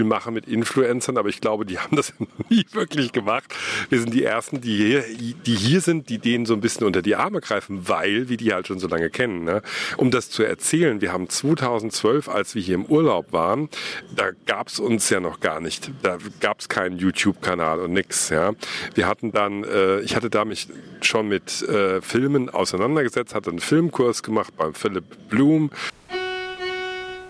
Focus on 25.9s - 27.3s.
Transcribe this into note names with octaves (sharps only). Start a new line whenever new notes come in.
F#4
F#4